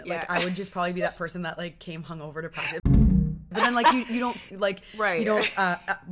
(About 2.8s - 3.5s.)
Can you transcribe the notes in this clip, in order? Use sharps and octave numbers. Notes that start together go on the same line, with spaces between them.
C#3
A3
F#3
D#3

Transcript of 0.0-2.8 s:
Yeah. Like I would just probably be that person that like came hungover to practice.